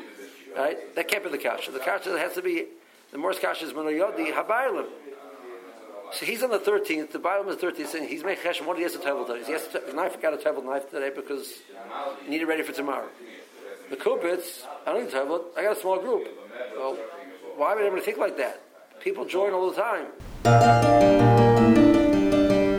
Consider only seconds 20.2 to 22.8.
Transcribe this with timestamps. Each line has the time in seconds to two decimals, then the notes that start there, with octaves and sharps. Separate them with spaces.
20.45 A#2 F5
20.61 A#2 F5
20.82 D4
21.01 G3
21.19 A#2
21.37 A#3
21.56 A2 E5
21.75 D4
21.94 D4
22.13 G3
22.32 D4
22.50 G3